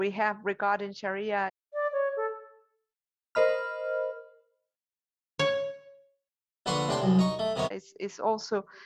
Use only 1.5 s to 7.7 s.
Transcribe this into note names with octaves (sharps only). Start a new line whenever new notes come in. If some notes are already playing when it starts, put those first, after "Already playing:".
D5
C#5
A4
A#4 C5 D#5 B5 F6
C#5
A#1 D3 B4 F#5 C6 C#6
A2 C3 D4 G5 C6
C2 F#2
D#4 C#6
A3
C3 D#3 B3 C#5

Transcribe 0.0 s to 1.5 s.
we have regarding Sharia